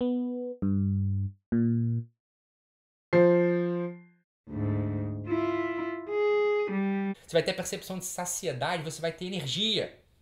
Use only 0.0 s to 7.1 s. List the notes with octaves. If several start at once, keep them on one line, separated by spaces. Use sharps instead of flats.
B3
G2
A#2
F3 C5 C7
D2 G#2
E4 F4
G#4
G3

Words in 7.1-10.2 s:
Você vai ter percepção de saciedade, você vai ter energia,